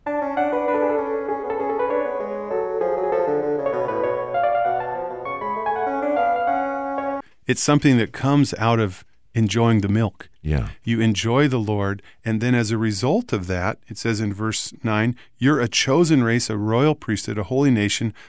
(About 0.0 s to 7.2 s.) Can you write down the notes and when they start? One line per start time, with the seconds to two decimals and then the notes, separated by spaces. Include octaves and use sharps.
0.06 D4 A5
0.22 C#4
0.37 D4 F#5
0.52 D4 B4
0.68 D4 B4
0.74 A4
0.82 G#4
0.90 A4
0.98 C#4
1.28 C#4 G#4
1.43 B3
1.50 A4
1.59 C#4 G#4
1.69 A4
1.79 B4
1.89 D4 C#5
2.05 B3
2.20 G#3
2.51 F#3 A4
2.81 F3 G#4
2.97 F#3
3.04 G#4
3.12 F3 A4
3.27 D3
3.42 D3
3.58 C#3
3.66 C#5
3.73 B2 B4
3.88 A2 B4
4.03 B2 C#5
4.34 F5
4.44 D5
4.55 F5
4.65 B2 F#5
4.80 A5
4.95 F3
5.10 B2
5.25 C#3 C#6
5.41 G#3 B5
5.56 A3
5.66 G#5
5.72 A3 F#5
5.86 C#4
6.02 D4
6.17 B3 F5
6.36 F5
6.47 C#4 F#5
6.98 C#5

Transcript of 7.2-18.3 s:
It's something that comes out of enjoying the milk. Yeah. You enjoy the Lord, and then as a result of that, it says in verse 9, you're a chosen race, a royal priesthood, a holy nation,